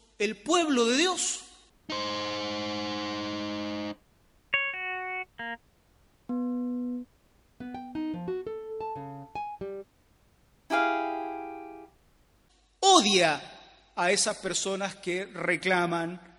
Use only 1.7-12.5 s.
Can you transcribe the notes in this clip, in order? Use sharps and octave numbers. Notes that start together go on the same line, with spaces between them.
D#4 C5
C#5
F#4
A#3
B3
B3
G5
D#4
F3
F#4
A4
A5
C#3
G#5
G3
E4 G4 G#4 F5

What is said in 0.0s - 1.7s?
el pueblo de Dios,